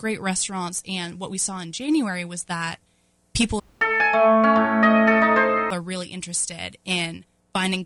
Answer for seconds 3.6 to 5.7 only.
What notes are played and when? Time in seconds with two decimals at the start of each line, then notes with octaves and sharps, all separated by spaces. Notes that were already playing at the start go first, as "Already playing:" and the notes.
3.81 A4
4.00 G#5
4.13 A3
4.44 C#4
4.56 A2
4.83 D#5
5.07 A4
5.22 D#4
5.36 C5